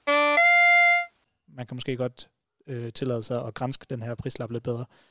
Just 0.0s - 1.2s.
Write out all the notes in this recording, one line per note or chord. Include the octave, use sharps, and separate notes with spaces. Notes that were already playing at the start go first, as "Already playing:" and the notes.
D4
F5